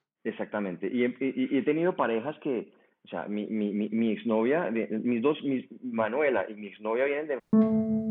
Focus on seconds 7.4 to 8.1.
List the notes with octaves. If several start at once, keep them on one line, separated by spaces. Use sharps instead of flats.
A3